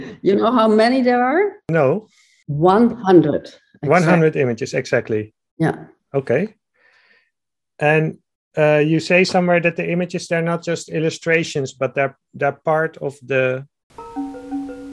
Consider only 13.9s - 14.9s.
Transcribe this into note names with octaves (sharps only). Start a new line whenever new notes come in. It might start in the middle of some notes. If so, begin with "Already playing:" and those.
A#4 A#5
C#4
B4
C#4
B4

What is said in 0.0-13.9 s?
You know how many there are? No. One hundred. One hundred images exactly. Yeah. Okay. And uh, you say somewhere that the images they're not just illustrations, but they're they're part of the